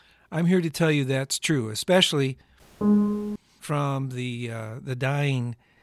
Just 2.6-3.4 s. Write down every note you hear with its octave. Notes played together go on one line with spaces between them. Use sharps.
G#3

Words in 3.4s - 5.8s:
from the uh, the dying